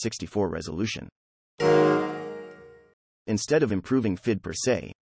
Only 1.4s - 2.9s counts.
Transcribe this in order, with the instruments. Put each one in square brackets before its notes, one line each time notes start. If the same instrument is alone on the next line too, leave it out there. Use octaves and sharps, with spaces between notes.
[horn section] G#2 D#3 F#3 A#3 [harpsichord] A#4